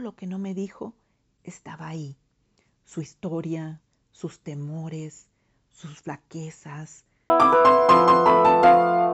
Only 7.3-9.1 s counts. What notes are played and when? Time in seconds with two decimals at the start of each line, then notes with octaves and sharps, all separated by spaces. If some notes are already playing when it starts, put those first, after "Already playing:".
Already playing: B3 E4
7.40 D6
7.52 B4
7.65 C6
7.89 F3 C6
8.08 C6
8.26 A3 B5
8.45 A5
8.63 F3 F5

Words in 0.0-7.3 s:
lo que no me dijo estaba ahí. Su historia, sus temores, sus flaquezas,